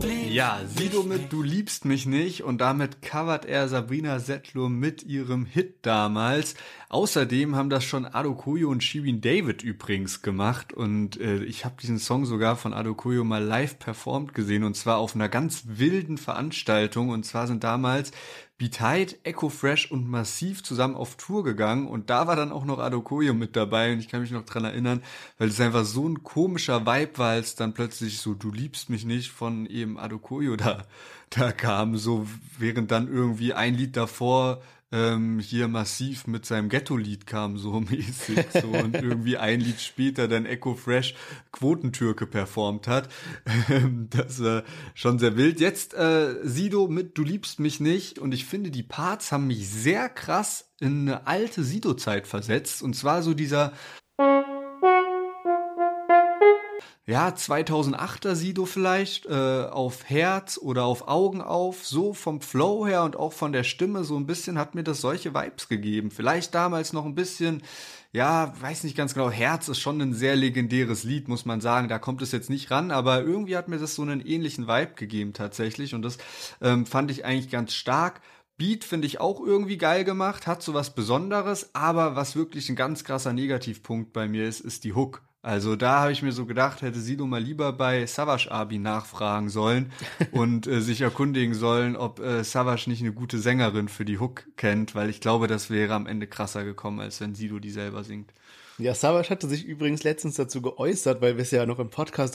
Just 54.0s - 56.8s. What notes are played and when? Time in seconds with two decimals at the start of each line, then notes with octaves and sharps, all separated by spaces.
54.19 C#4
54.83 F#4
55.45 F4
55.78 F4
56.09 F4
56.41 G#4